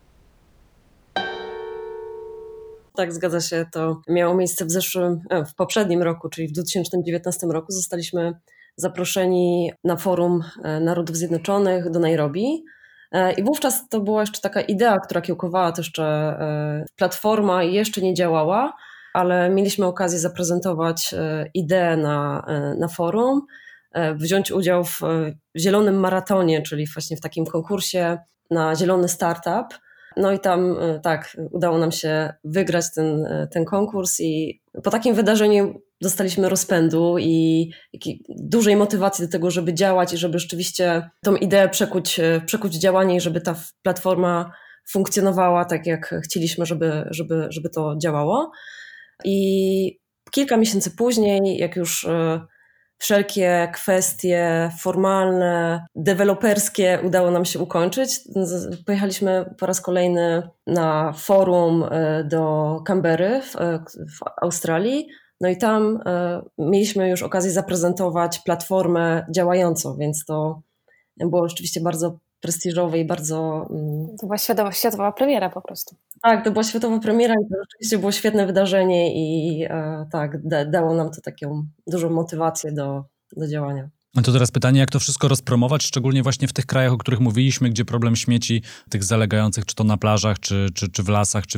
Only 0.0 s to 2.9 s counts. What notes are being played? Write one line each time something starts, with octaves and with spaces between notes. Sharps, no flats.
F#4 A4 A#4 G5